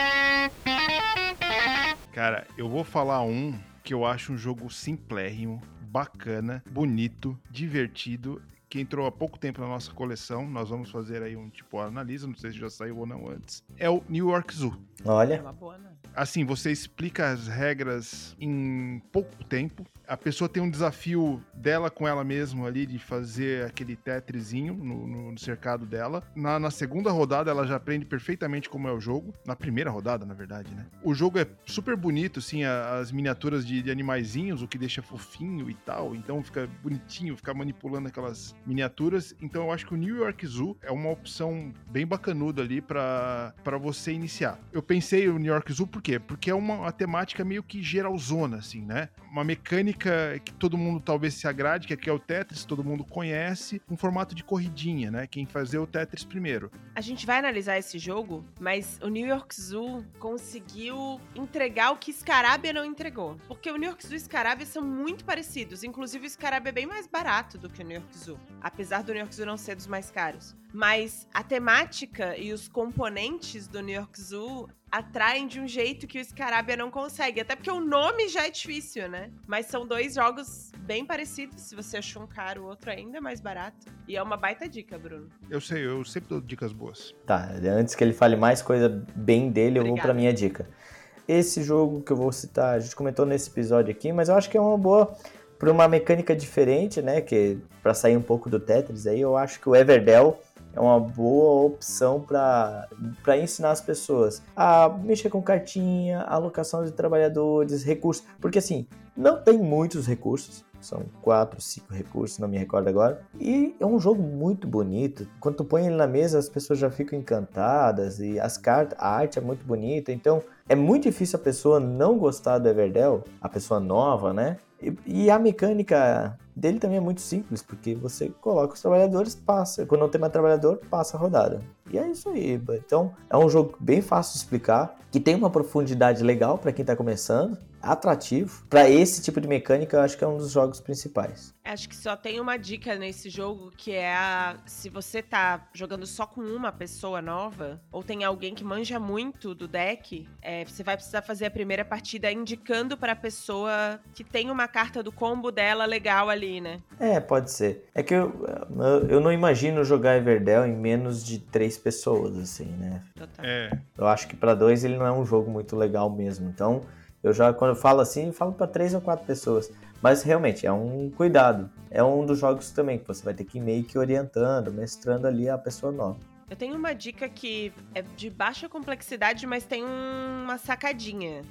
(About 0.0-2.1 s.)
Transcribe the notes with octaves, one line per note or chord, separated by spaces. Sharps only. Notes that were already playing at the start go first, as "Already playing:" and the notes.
Already playing: C#4
C4
D#4
D#4
A4
F#4
F4
A3
A#3
C4
C#4
D#4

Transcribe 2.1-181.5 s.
Cara, eu vou falar um que eu acho um jogo simplérrimo, bacana, bonito, divertido que entrou há pouco tempo na nossa coleção. Nós vamos fazer aí um tipo analisa, não sei se já saiu ou não antes. É o New York Zoo. Olha. É uma boa, né? Assim, você explica as regras em pouco tempo a pessoa tem um desafio dela com ela mesma ali de fazer aquele tetrizinho no, no, cercado dela. Na, na, segunda rodada ela já aprende perfeitamente como é o jogo. Na primeira rodada, na verdade, né? O jogo é super bonito, assim, as miniaturas de, de animaizinhos, o que deixa fofinho e tal. Então fica bonitinho, ficar manipulando aquelas miniaturas. Então eu acho que o New York Zoo é uma opção bem bacanuda ali para você iniciar. Eu pensei o New York Zoo por quê? Porque é uma, temática meio que geralzona, assim, né? Uma mecânica mecânica que todo mundo talvez se agrade, que aqui é o Tetris, todo mundo conhece, um formato de corridinha, né? Quem fazer o Tetris primeiro. A gente vai analisar esse jogo, mas o New York Zoo conseguiu entregar o que Scarabia não entregou. Porque o New York Zoo e Scarabia são muito parecidos. Inclusive, o Scarabia é bem mais barato do que o New York Zoo. Apesar do New York Zoo não ser dos mais caros. Mas a temática e os componentes do New York Zoo atraem de um jeito que o Scarabia não consegue. Até porque o nome já é difícil, né? Mas são dois jogos bem parecidos. Se você achou um caro, o outro ainda é mais barato. E é uma baita dica, Bruno. Eu sei, eu sempre dou dicas boas. Tá, antes que ele fale mais coisa bem dele, Obrigada. eu vou pra minha dica. Esse jogo que eu vou citar, a gente comentou nesse episódio aqui, mas eu acho que é uma boa para uma mecânica diferente, né? Que para sair um pouco do Tetris aí, eu acho que o Everdell é uma boa opção para ensinar as pessoas a mexer com cartinha, alocação de trabalhadores, recursos, porque assim, não tem muitos recursos, são quatro, cinco recursos, não me recordo agora. E é um jogo muito bonito. Quando tu põe ele na mesa, as pessoas já ficam encantadas e as cartas, a arte é muito bonita. Então, é muito difícil a pessoa não gostar do Everdell, a pessoa nova, né? E, e, a mecânica dele também é muito simples, porque você coloca os trabalhadores, passa. Quando não tem mais trabalhador, passa a rodada. E é isso aí. Então, é um jogo bem fácil de explicar, que tem uma profundidade legal para quem está começando, atrativo. Para esse tipo de mecânica, eu acho que é um dos jogos principais. Acho que só tem uma dica nesse jogo que é a se você tá jogando só com uma pessoa nova ou tem alguém que manja muito do deck, é, você vai precisar fazer a primeira partida indicando para a pessoa que tem uma carta do combo dela legal ali, né? É, pode ser. É que eu, eu não imagino jogar Everdell em menos de três pessoas, assim, né? Total. É. Eu acho que para dois ele não é um jogo muito legal mesmo. Então eu já, quando eu falo assim, eu falo para três ou quatro pessoas. Mas realmente é um cuidado. É um dos jogos também que você vai ter que ir meio que orientando, mestrando ali a pessoa nova. Eu tenho uma dica que é de baixa complexidade, mas tem uma sacadinha.